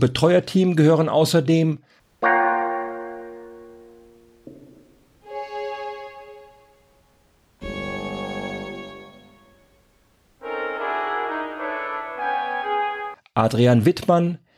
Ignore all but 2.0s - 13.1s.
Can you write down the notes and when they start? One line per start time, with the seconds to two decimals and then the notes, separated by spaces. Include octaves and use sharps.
2.22 A#3 F4 C#5 F#5 G5 A#5
5.25 G#4 C#5
7.62 G1 G#3 B3 C#5
10.42 C4 C#4 D#4 A4 A#4
10.77 D4 E4 F#4 G#4 A#4
11.28 D#4
11.58 D4 E4 A4 B4 C#5
12.17 B3 C#4 G5 G#5
12.63 G#4